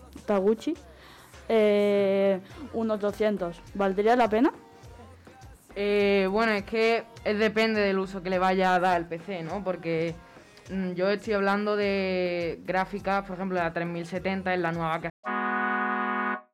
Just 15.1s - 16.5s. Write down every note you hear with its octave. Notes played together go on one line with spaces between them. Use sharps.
G#3 B3 F#4